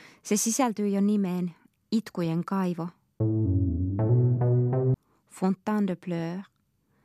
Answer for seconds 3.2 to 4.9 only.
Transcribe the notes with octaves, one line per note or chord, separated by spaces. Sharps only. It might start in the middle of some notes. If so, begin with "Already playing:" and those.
Already playing: A2
F#2
E2
F#2
G2
A2
B2
B2
C3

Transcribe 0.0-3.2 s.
Se sisältyy jo nimeen Itkujen kaivo,